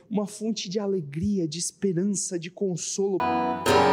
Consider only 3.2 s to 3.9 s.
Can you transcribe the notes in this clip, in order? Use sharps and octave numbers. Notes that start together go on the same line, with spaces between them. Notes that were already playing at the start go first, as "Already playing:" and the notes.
Already playing: F#2 E3 B3
F#2 C#3 G3 C#4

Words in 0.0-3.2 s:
uma fonte de alegria, de esperança, de consolo